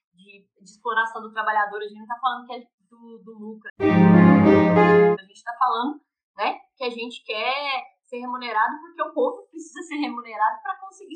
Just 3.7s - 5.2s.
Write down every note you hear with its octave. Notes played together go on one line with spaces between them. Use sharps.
G#2 F3 G#3 D#4 G4
C#4 F4
D#4 G4
F4 G#4